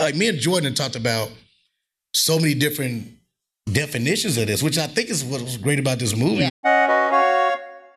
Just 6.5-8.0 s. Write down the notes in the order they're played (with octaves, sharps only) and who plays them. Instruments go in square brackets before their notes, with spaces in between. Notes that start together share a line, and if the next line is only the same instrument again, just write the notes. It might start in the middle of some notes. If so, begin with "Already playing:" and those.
[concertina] C#4 D#5 F#5
F#4 B4 D#5
F#4 C#5 F5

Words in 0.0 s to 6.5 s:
Like me and Jordan talked about so many different definitions of this, which I think is what was great about this movie Yeah.